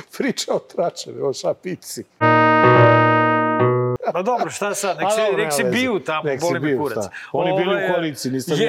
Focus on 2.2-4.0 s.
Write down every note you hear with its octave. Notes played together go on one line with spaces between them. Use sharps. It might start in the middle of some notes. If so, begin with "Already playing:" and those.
Already playing: A#2 D#4
B2
A#2
B2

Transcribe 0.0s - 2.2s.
pričao tračeve o šapici.